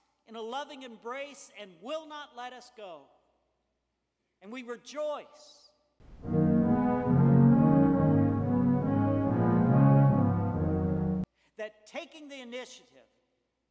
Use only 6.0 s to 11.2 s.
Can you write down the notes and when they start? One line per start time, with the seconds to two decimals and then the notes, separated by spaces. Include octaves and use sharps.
6.22 F#2 D#3 A#3
6.66 B2 G#3 B3
7.09 F#2 C#3 F3 A#3
7.53 F#2 D#3 G#3 C#4
7.96 G#2 D#3 A#3 C#4
8.39 C#3 F#3 B3
8.83 G#2 D#3 G#3 C#4
9.26 A#2 F3 G#3 B3
9.69 C#3 G#3 C#4
10.13 G#2 F3 B3
10.56 F2 D#3 F#3